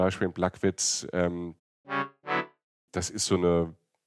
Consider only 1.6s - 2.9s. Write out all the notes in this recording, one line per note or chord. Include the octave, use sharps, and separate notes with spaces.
C#3 G3 C#4
D3 F#3 B3 E4